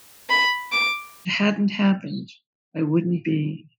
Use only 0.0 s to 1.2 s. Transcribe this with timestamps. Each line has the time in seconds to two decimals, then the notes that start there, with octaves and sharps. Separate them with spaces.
0.30 B5
0.72 D6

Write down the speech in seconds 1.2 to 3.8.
hadn't happened, I wouldn't be